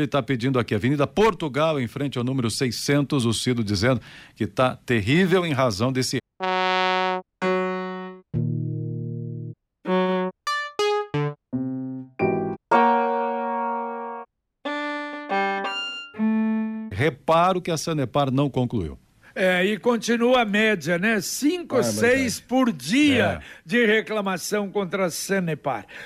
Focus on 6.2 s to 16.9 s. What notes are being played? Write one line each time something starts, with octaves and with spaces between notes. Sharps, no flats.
F#3
F#3
A#2 D#3
F#3
D5
G#4
D3
C3
G#1 E3 F#4 G4 D7
A#3 C#5 F#5 G5
D4
G3
F6
A3